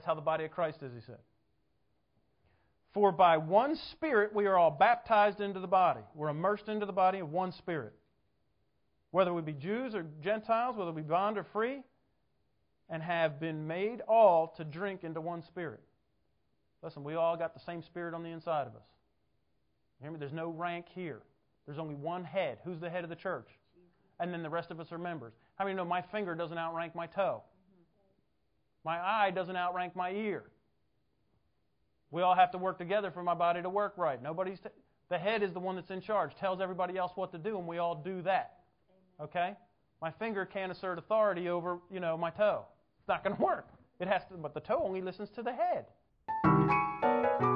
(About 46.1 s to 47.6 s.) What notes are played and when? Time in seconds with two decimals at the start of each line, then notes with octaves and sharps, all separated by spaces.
46.28 A5
46.44 C2 D#3 G3 B5 C#6 E6
46.68 G#5 B5 C#6 C#7 D#7
47.02 B3 A#4 C#5 D5 F#5 A5
47.23 B4 C#5 D#5 G#5
47.39 B2 F#4 G#4 B5 D6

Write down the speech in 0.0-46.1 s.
how the body of Christ is, he said. For by one Spirit we are all baptized into the body. We're immersed into the body of one Spirit. whether we be Jews or Gentiles, whether we be bond or free, and have been made all to drink into one spirit. Listen, we all got the same spirit on the inside of us. hear me? There's no rank here. There's only one head. Who's the head of the church? And then the rest of us are members. How many know my finger doesn't outrank my toe? My eye doesn't outrank my ear. We all have to work together for my body to work right. Nobody's t- the head is the one that's in charge, tells everybody else what to do, and we all do that. Okay? My finger can't assert authority over, you know, my toe. It's not going to work. It has to, but the toe only listens to the head.